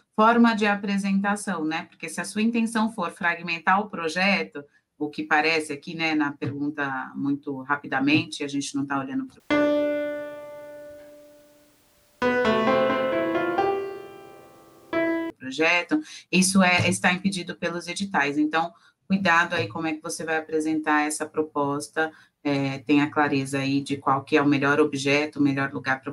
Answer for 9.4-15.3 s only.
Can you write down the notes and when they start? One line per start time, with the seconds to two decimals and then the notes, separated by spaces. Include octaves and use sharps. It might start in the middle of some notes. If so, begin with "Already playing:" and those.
9.50 D4
12.22 B3
12.45 A3
12.67 C4
12.90 C4
13.12 E4
13.35 F4
13.58 G4
14.93 E4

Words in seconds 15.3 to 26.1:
o projeto, isso é, está impedido pelos editais. Então, cuidado aí como é que você vai apresentar essa proposta, é, tenha clareza aí de qual que é o melhor objeto, o melhor lugar para